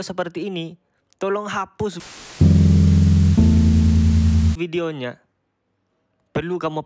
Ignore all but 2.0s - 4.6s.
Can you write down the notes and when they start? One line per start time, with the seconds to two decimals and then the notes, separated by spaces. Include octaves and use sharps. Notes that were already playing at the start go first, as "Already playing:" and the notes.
2.41 F2 D#3 G3
3.37 F#1 E2 A3